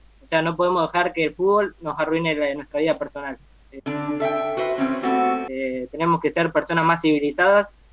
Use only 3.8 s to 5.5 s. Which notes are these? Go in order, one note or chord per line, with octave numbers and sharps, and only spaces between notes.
D3 D4
A4 E5 F#5 G5
F#4 B4 C5 E5
E3 F3 C4 C#4
A3 B3 C4 F#4 G4 A4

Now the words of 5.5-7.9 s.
tenemos que ser personas más civilizadas